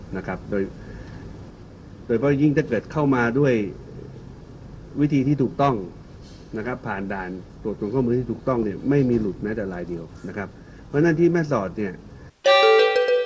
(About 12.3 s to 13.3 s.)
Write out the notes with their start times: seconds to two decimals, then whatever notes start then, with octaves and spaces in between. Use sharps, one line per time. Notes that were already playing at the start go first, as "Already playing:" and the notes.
12.46 G4 C#5
12.63 A4
12.79 B4
12.96 B4
13.08 B4